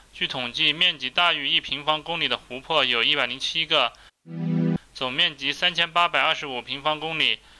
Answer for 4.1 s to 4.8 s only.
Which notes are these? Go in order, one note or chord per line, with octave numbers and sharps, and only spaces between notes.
E3 G3 B3